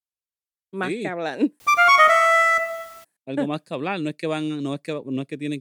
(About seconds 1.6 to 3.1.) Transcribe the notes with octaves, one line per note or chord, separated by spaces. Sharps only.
D6
F5
C#6
D#5
E5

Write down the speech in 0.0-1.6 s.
más que hablar.